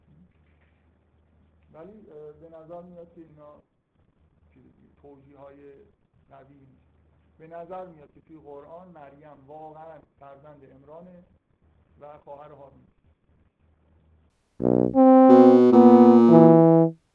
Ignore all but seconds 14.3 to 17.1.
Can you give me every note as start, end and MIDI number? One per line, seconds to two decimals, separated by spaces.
14.61 14.85 35
14.95 15.56 60
15.29 15.70 47
15.73 16.58 46
15.73 16.18 59
16.29 16.84 52